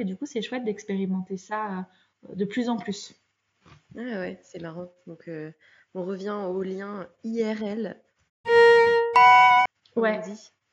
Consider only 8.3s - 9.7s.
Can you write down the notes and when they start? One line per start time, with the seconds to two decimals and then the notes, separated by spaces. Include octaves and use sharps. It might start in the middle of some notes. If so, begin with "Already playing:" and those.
8.48 A#4
9.16 F#5 B5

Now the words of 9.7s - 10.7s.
Ouais. dit.